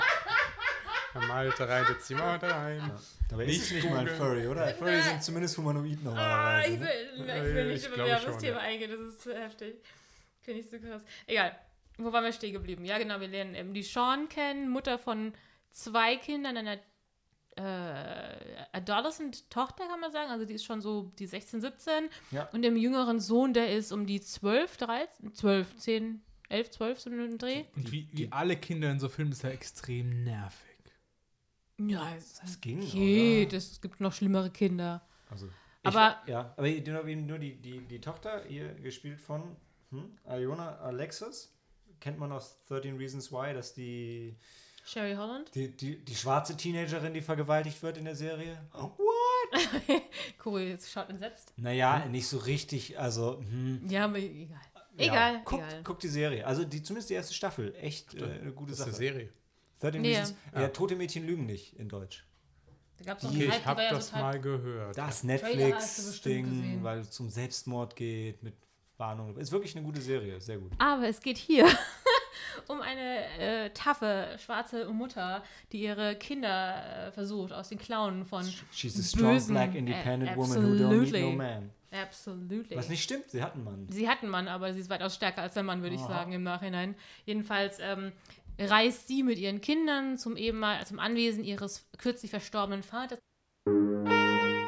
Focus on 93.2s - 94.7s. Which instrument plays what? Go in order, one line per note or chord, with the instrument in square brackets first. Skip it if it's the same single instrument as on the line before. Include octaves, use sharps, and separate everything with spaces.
[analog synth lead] G#2
[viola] A#4